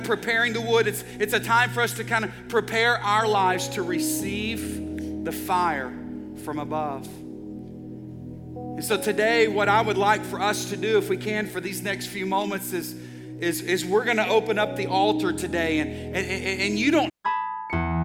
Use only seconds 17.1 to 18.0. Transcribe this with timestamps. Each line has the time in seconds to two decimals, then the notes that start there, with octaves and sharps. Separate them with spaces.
17.25 A5 B5 D#6 G#6
17.70 E2 C#7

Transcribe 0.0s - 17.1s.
of preparing the wood. It's, it's a time for us to kind of prepare our lives to receive the fire from above. And so today, what I would like for us to do, if we can, for these next few moments is, is, is we're going to open up the altar today. And, and, and you don't